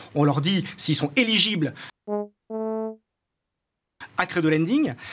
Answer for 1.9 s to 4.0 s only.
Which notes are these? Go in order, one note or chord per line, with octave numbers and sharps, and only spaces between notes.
G#3
A3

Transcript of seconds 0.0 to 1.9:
on, leur dit s'ils sont éligibles